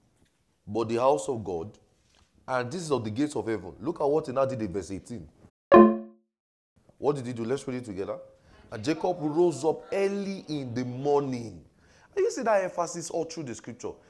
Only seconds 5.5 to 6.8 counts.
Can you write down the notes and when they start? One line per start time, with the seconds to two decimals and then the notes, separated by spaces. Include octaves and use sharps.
5.72 A3 F4 C#5